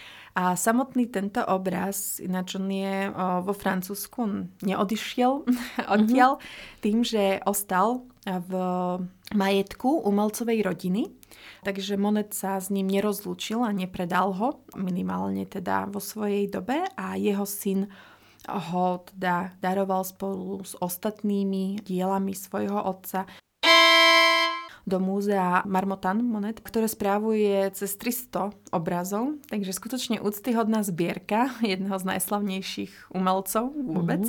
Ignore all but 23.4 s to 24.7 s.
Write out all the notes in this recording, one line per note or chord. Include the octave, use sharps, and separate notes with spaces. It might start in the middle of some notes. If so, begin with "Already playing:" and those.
E4 C6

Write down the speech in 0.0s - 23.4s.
A samotný tento obraz, ináč on je vo Francúzsku, neodišiel odtiaľ mm-hmm. tým, že ostal v majetku umelcovej rodiny. Takže Monet sa s ním nerozlúčil a nepredal ho, minimálne teda vo svojej dobe a jeho syn ho teda daroval spolu s ostatnými dielami svojho otca